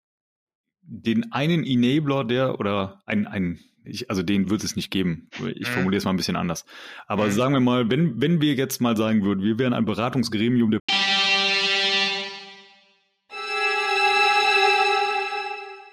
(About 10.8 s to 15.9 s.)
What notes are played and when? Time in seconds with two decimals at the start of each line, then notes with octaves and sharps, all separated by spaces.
10.90 G3 G4
13.34 G4 G#4 E6